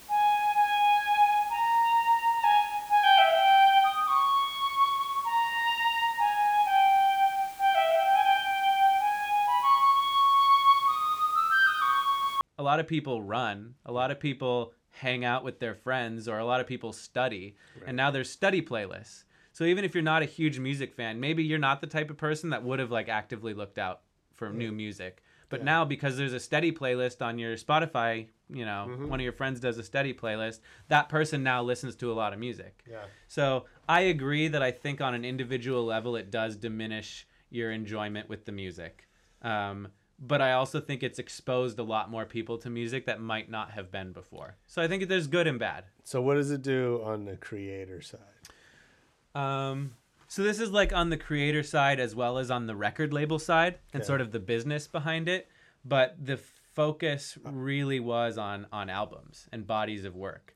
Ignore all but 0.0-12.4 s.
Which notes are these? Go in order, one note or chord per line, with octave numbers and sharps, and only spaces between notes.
G#5
G#5
A#5
A#5
G#5
G#5
G5
E5
G5
D#6
C#6
A#5
G#5
G5
G5
E5
G5
G5
G#5
G5
G#5
B5
C#6
C#6
C#6
D#6
E6
G6
D#6
C#6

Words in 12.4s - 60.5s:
a lot of people run, a lot of people hang out with their friends, or a lot of people study. And now there's study playlists. So even if you're not a huge music fan, maybe you're not the type of person that would have like actively looked out for new music. But now because there's a steady playlist on your Spotify, you know, Mm-hmm. one of your friends does a steady playlist, that person now listens to a lot of music. Yeah. So I agree that I think on an individual level it does diminish your enjoyment with the music. Um, but I also think it's exposed a lot more people to music that might not have been before. So I think there's good and bad. So what does it do on the creator side? Um, so this is like on the creator side as well as on the record label side and Okay. sort of the business behind it. But the focus really was on on albums and bodies of work.